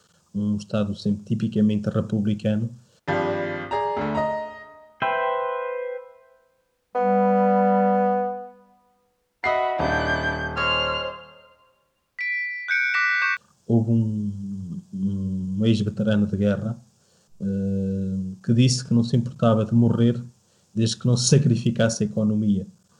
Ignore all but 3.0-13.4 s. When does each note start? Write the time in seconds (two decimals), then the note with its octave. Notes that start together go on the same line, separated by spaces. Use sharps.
3.08 G#1 G2 F3 G4 D5
3.71 G#4 D5 A#5
3.97 D2 D3 A3
4.15 D#5 A#5
5.02 B4 C5 E5 G5
6.95 G3 B3
9.44 F#4 D#5 E5 F#5 B5 C7
9.79 D#1 D4 E4 G6
10.57 C5 C#5 D#5 G#5 C6 F6
12.19 B6 D7
12.68 F#6 G6 C#7 D7
12.94 D6 F#6 A#6 B6 E7
13.22 C#6 D6 G6 E7